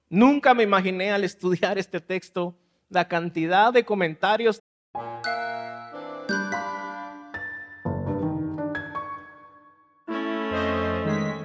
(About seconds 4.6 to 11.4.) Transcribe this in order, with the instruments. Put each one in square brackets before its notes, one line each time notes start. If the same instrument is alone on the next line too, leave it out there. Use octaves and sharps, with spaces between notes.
[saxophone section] A#2 [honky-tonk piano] G#5
[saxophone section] A#2 A#4 E5 [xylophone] F5 F#6
[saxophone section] E3 C4 D4
[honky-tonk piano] G3 [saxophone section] D4 [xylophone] B5 F#6 G6
[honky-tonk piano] F5 B5 [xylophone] B6
[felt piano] A6
F#1
G2
D#3
D4
G#6
C#6
[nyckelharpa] A3 C#4 [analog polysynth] E4
[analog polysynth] F2 C5 D#5
D#3 G#3 B6